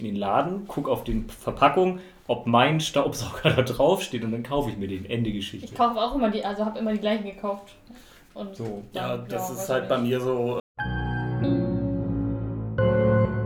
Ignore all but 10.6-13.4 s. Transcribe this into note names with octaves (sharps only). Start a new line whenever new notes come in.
B1 D#3 F#3 G#5 G6
A2 F3 C#4
A1
C#2 A2 F#3 A3 C5 F#6